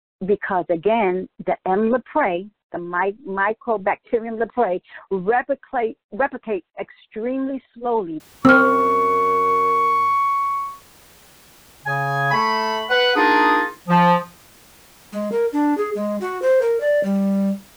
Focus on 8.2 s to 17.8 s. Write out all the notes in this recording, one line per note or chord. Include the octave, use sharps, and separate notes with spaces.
F#2 C4 C#6 E6 F6
C#3 G#5
A3 B5
B4 F#5
A#3 D4 D#4 F4 G#4
F3
G#3
A#4
D4
G#4
G#3
F#4
C5
A#4
D5
G3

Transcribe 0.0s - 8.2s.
because, again, the M. leprae, the my, Mycobacterium leprae, replicate, replicate extremely slowly.